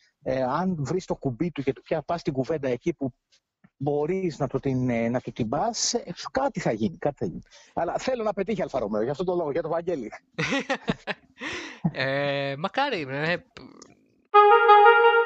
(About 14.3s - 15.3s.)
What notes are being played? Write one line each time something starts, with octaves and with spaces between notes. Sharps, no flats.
G#4
A#4
G#4
A#4
A#4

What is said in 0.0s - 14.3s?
ε, αν βρεις το κουμπί του και του πας την κουβέντα εκεί που μπορείς να του την, ε, να του την πας, ε, κάτι θα γίνει. Κάτι θα γίνει. Αλλά θέλω να πετύχει Alfa Romeo, για αυτό το λόγο, για τον Βαγγέλη. ε, μακάρι. Ε,